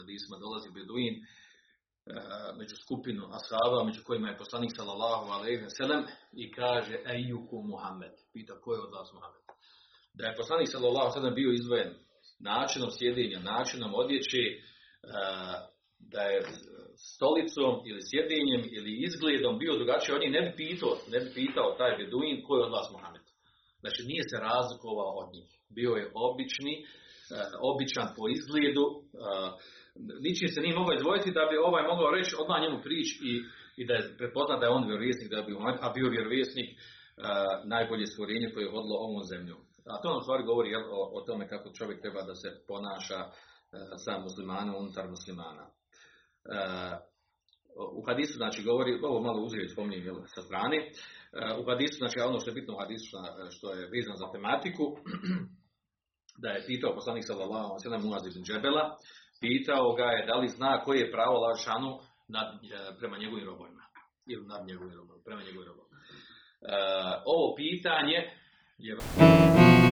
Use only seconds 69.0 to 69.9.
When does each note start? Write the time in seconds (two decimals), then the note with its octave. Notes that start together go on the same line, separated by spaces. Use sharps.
69.17 F#2 D3 E3
69.53 B2 F3 F#4